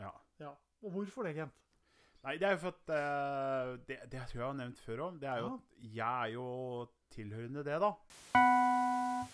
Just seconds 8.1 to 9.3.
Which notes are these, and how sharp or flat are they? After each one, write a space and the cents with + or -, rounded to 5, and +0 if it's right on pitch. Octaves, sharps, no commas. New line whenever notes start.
B3 +45 F#5 +0 B5 +0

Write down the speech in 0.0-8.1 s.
Ja. Ja. Og hvorfor det, Kent? Nei, det er jo for at uh, det, det tror jeg har nevnt før òg. Det er jo at jeg er jo tilhørende det, da.